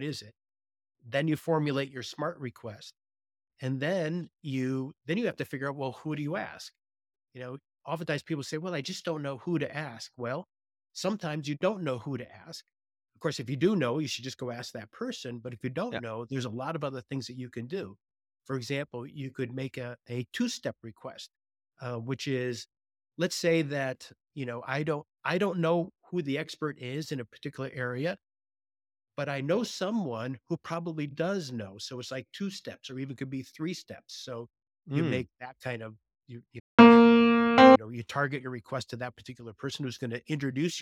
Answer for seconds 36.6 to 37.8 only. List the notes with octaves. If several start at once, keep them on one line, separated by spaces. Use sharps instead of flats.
A#3
C4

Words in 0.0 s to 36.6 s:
is it? Then you formulate your smart request. And then you then you have to figure out, well, who do you ask? You know, oftentimes people say, well, I just don't know who to ask. Well, sometimes you don't know who to ask. Of course, if you do know, you should just go ask that person. But if you don't yeah. know, there's a lot of other things that you can do. For example, you could make a, a two step request, uh, which is let's say that, you know, I don't, I don't know who the expert is in a particular area, but I know someone who probably does know. So it's like two steps or even could be three steps. So you mm. make that kind of, you, you